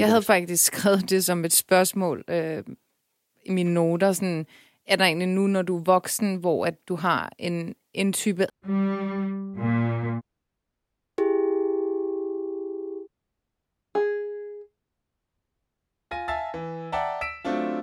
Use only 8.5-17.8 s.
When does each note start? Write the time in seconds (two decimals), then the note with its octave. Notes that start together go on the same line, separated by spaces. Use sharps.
8.65 G3
9.57 A#2
11.18 E4 G4 G#4
13.95 G#4
16.11 F4 G#5 A#6 D#7
16.28 E5 F5 G#5 A5 E6 A6
16.54 E3
16.92 D5 E5 F#5 G5 A5 A#5
17.21 E6 B6 D7 E7
17.45 F#3 A3 C4 D4 F4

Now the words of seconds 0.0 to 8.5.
Jeg havde faktisk skrevet det som et spørgsmål øh, i mine noter. Sådan, er der egentlig nu, når du er voksen, hvor at du har en, en type